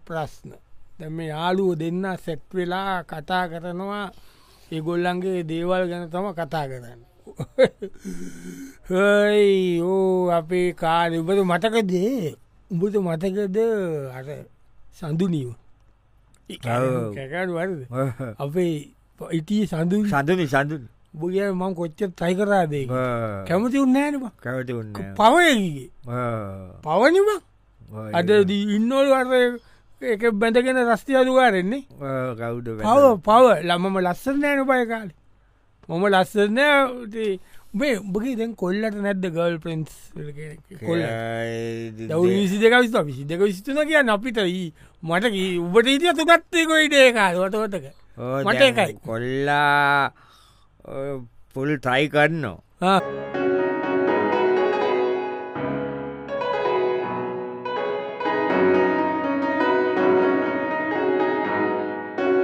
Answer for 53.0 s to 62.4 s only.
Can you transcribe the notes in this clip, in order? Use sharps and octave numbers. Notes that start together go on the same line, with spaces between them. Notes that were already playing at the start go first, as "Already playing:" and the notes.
Already playing: C#2 G#3 G#4 C#5
C#4 F#4
D#4
C#4 F#4
G#2 G#3 B3 D#4 G#4
F#4 B4
G#4 C#5
G#4
F#4 B4
C#2 C#3 B3
C#5
B4
G#4
F#4 B4
B2 F#3 B3
B4
G#4 C#5
B4
D#4 G#4
F#2 F#3 B3 C#4 F#4
D#4
D#4
C#4
D#4
F#4 B4
D#4
G#2 F#3 B3 C#4 F#4
D#4
C#4
C#4
D#4
D#4
G#4
C#4 F#4
D#4 G#4
G#2 F#3 B3 D#4
C#4 F#4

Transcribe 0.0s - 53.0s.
ප්‍රශ්න. දැම යාලුව දෙන්න සැට් වෙලා කතා කරනවා. ඒගොල්ලන්ගේ දේවල් ගැන තම කතා කරන්න. හයි ඕ අපේ කාල උබද මටකදේ උඹට මතකද අර සඳුනීව කැකඩ වරද? අපේ ඉටිය සඳු සඳනි සඳු බුග මං කොච්ච තයි කරාදේ කැමති උන්නෑනම කැවති උන්න පවයගේ පවනිම අද ඉන්නෝල් වර එක බැඳගෙන රස්තිය අදුවාරෙන්නේ කවුඩ පව පව. ළමම ලස්සන නෑන පය කාලි. මම ලස්සනෑ මේ උඹගේ දැන් කොල්ලට නැද්ද ගල් ප්‍රන්ස් කොල්ල. විසි දෙක විස්ත විසි දෙක විස්තුන කියන්න අපිට ඊ මට උබට ඉතිය තුගත්තේ කොයිටේ කාලවතවතක මට එකයි. කොල්ලා පුල් ට්‍රයි කරනවා.